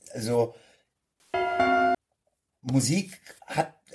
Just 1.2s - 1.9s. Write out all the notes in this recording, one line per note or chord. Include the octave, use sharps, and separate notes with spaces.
F#4 F5
C4 F5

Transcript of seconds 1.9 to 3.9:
Musik hat,